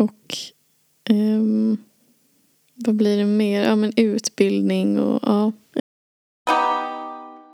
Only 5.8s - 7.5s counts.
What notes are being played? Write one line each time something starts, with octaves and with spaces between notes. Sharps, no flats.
B3 D#4 G4